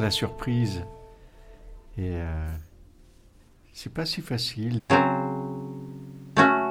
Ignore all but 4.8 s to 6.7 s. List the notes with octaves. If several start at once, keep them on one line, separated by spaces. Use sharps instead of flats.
C#3 F#3 C4
A3 C#4 F#4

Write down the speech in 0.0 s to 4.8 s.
la surprise. Et euh, c'est pas si facile